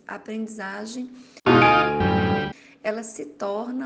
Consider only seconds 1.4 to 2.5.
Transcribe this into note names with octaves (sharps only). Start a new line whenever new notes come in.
E2 G#2 B2 D#4 F4
D2 G#5 D7
F#2 A2 G3